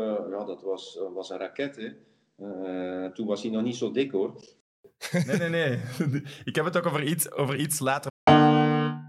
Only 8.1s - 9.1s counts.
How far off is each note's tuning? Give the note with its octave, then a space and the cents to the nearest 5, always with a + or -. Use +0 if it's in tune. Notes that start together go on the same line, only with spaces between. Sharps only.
D3 +35 A#3 +40 F#5 +40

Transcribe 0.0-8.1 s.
ja, dat was, was een raket. Hè. Uh, toen was hij nog niet zo dik hoor. Nee, nee, nee. ik heb het ook over iets, over iets later.